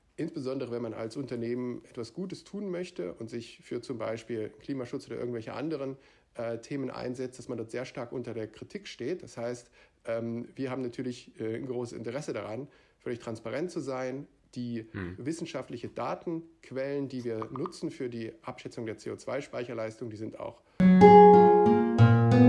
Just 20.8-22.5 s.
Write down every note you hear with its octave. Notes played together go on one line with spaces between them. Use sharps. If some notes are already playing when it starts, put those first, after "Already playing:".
Already playing: F#3
G#4
F4
A#3
A#2
B3